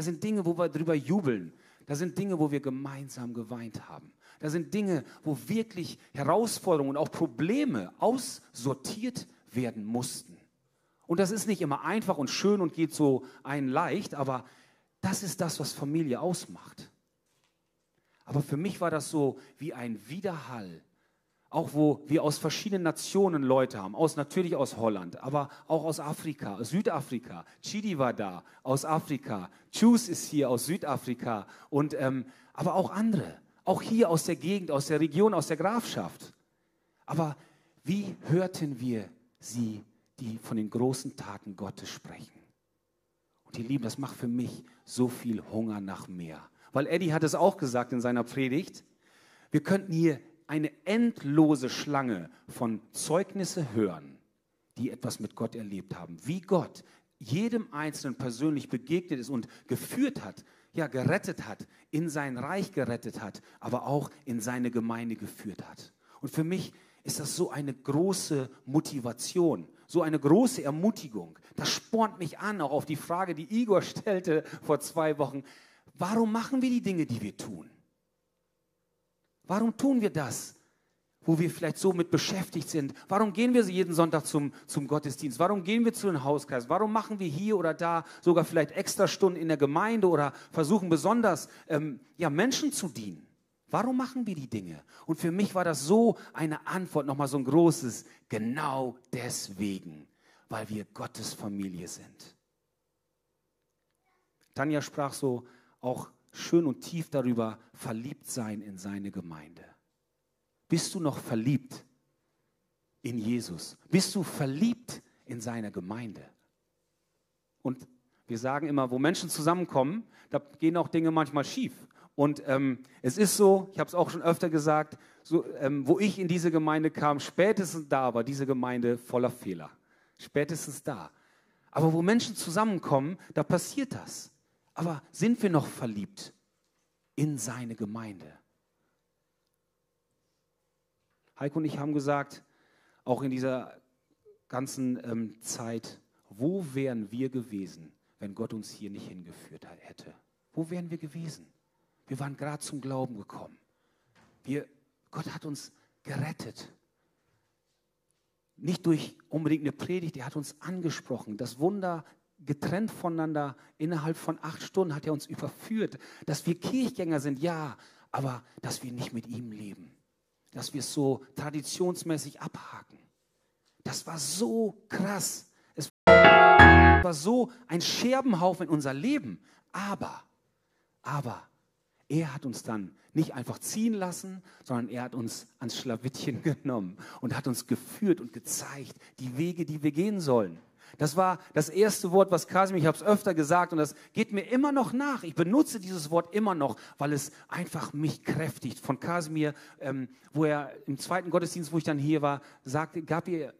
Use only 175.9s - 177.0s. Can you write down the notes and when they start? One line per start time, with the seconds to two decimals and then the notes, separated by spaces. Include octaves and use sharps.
176.07 F3 A#4 E5
176.24 F#4 G#4 F5
176.59 E2 G#6